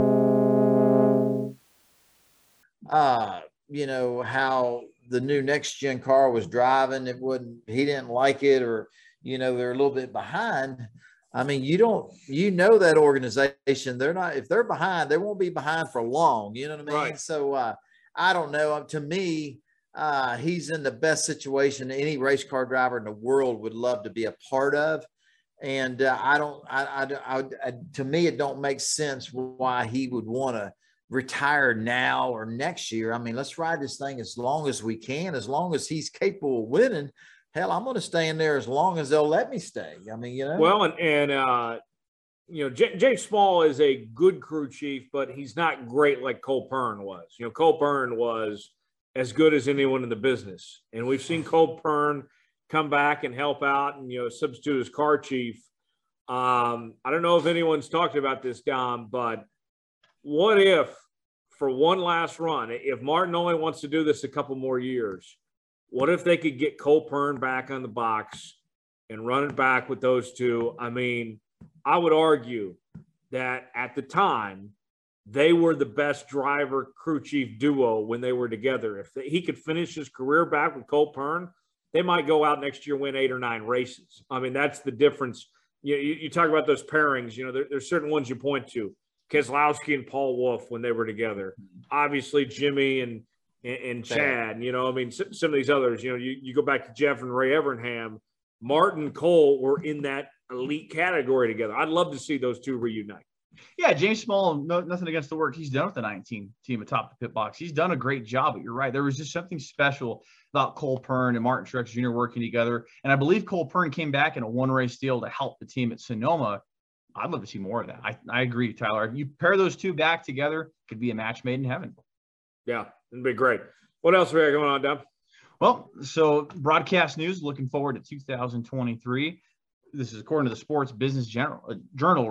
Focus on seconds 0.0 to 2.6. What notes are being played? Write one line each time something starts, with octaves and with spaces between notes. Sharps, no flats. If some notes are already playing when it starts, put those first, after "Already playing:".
Already playing: C3 G#3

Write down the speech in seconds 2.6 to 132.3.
uh, you know, how the new next gen car was driving, it wouldn't, he didn't like it, or you know they're a little bit behind. I mean you don't you know that organization. They're not if they're behind they won't be behind for long. You know what i mean? Right. so uh, i don't know. Um, to me uh, he's in the best situation any race car driver in the world would love to be a part of. And uh, i don't I, I, I, I to me it don't make sense why he would want to retire now or next year. I mean let's ride this thing as long as we can as long as he's capable of winning hell, I'm going to stay in there as long as they'll let me stay. I mean, you know. Well, and and uh, you know, J- Jay Small is a good crew chief, but he's not great like Cole Pearn was. You know, Cole Pearn was as good as anyone in the business, and we've seen Cole Pearn come back and help out and you know substitute as car chief. Um, I don't know if anyone's talked about this, Dom, but what if for one last run, if Martin only wants to do this a couple more years, what if they could get Cole Pearn back on the box and run it back with those two? I mean, I would argue that at the time, they were the best driver crew chief duo when they were together. If he could finish his career back with Cole Pearn, they might go out next year win eight or nine races. I mean, that's the difference. You, you, you talk about those pairings. You know, there, there's certain ones you point to. Keselowski and Paul Wolfe when they were together. Obviously, Jimmy and and, and Chad. You know, I mean, some, some, of these others. You know, you, you go back to Jeff and Ray Evernham, Martin Cole were in that elite category together. I'd love to see those two reunite. Yeah, James Small, no, nothing against the work he's done with the 19 team atop the pit box. He's done a great job, but you're right. There was just something special about Cole Pearn and Martin Truex Jr. working together. And I believe Cole Pearn came back in a one race deal to help the team at Sonoma. I'd love to see more of that. I, I agree, Tyler. If you pair those two back together, could be a match made in heaven. Yeah, it'd be great. What else we got going on, Dom? Well, so broadcast news. Looking forward to 2023. This is according to the Sports Business General, uh, Journal.